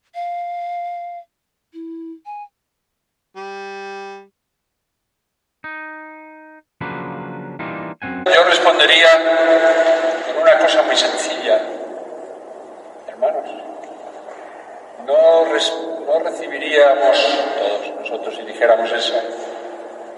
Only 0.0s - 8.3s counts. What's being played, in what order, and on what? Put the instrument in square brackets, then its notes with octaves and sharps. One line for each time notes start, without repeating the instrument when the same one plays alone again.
[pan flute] F5
E4
G#5
[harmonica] G3
[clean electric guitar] D#4
C#3 F3 F#3 A#3 D4 B4
E3 G3 A#3 D4 D#4 F4
F#2 F#3 C4 F#5 G#5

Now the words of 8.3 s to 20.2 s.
yo respondería con una cosa muy sencilla. Hermanos, no, no recibiríamos todos nosotros si dijéramos eso